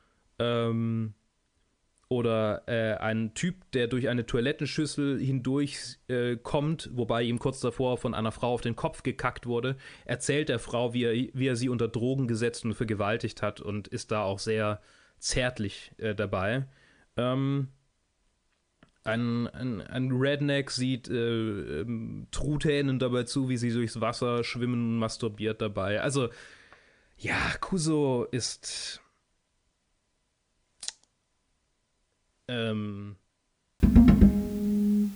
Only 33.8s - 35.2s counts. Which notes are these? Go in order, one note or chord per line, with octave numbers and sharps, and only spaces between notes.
A3
A#3
A3
G#3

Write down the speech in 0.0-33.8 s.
Ähm, oder äh, ein Typ, der durch eine Toilettenschüssel hindurch äh, kommt, wobei ihm kurz davor von einer Frau auf den Kopf gekackt wurde, erzählt der Frau, wie er, wie er sie unter Drogen gesetzt und vergewaltigt hat und ist da auch sehr zärtlich äh, dabei. Ähm, ein, ein, ein, Redneck sieht äh, ähm, Truthähnen dabei zu, wie sie durchs Wasser schwimmen und masturbiert dabei. Also, ja, Kuso ist Ähm,